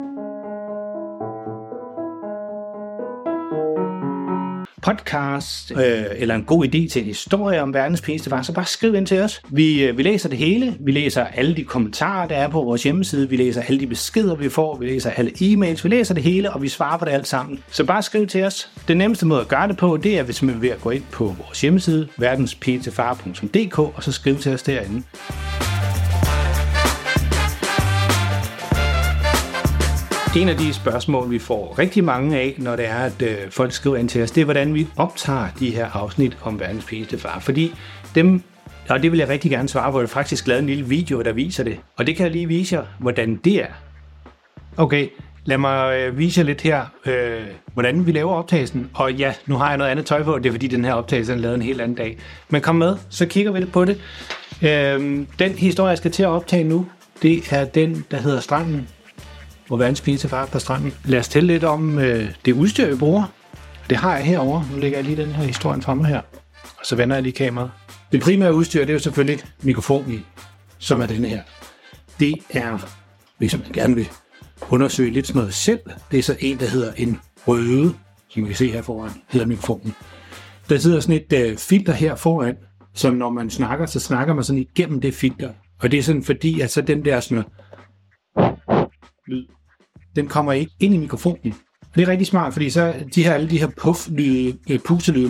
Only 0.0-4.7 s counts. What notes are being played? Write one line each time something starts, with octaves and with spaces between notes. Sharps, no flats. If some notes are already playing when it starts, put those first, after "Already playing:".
Already playing: C#4
G#3
G#3
G#3
E4
A2
A2
B3
E4
G#3
G#3
G#3
B3
E4
D#3
F#3
C#3
F#3